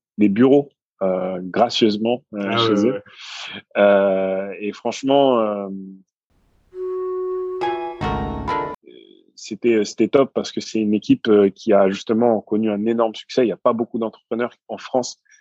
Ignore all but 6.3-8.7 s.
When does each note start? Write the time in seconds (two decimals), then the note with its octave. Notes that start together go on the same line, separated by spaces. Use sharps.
6.73 F#4
7.61 E3 F4 G#5
8.01 G#1 C#2 A3 D#4 F#4 A4 A#4
8.48 E3 G#3 D4 F4 A4 A#4 B5